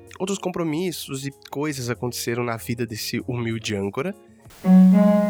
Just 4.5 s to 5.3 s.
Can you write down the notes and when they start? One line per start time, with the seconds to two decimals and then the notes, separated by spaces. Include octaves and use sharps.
4.64 F#3
4.92 G#3